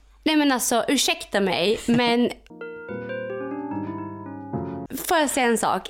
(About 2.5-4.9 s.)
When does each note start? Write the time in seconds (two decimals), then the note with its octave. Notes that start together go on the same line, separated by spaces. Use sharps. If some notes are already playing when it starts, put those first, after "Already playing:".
Already playing: F3 A#3 D#4
2.61 A#4
2.89 A#2 G3 C4 F4 B4
3.09 C5
3.30 G4
3.41 C#4
3.51 D4
3.71 G#2 D#3 G3 D#4
3.87 E4
3.98 D#4
4.26 C#4
4.53 F#2 C#3 F3 A3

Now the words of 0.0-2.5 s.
Nej men alltså, ursäkta mig, men